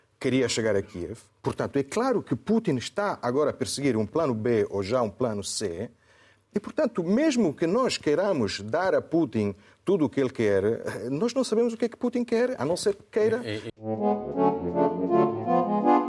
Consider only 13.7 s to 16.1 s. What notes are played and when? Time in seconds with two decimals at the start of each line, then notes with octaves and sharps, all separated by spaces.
13.79 A2
13.97 G#3 B3
14.16 D2
14.34 D3 F#3 A3 C#4
14.53 F2
14.71 C#3 F3 A3 D4
14.90 F#2
15.08 D3 F#3 A3 F4
15.27 A2
15.45 F3 B3 F4
15.64 G#3
15.82 B3 D4 F4 G#4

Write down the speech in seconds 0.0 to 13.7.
queria chegar a Kiev. Portanto, é claro que Putin está agora a perseguir um plano B ou já um plano C. E, portanto, mesmo que nós queiramos dar a Putin tudo o que ele quer, nós não sabemos o que é que Putin quer, a não ser que queira e,